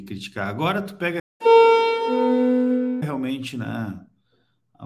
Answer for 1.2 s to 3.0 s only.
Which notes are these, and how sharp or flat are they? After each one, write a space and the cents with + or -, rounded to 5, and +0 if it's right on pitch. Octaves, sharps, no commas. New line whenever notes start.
A#4 -35
B3 +30